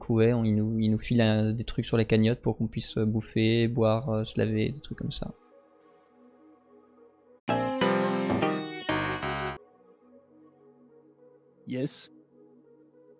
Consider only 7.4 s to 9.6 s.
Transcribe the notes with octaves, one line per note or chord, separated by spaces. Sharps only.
A#1 C4 E5 G#5
C3 F3 G3 B4
A1 E2
D#3 F#4 G4 D#5
G1 D#4
C#2